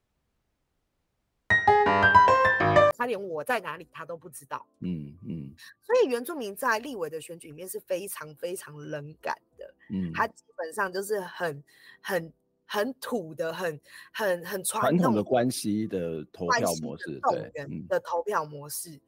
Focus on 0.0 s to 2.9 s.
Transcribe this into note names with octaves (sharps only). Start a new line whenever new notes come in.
A#6
G#4
G2
G6
B5
C5
A6
G#1
D5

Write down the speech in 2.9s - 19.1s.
他连我在哪里他都不知道。嗯嗯，所以原住民在立委的选举里面是非常非常冷感的。嗯，他基本上就是很很很土的，很很很传统，的关系的投票模式，对，的投票模式。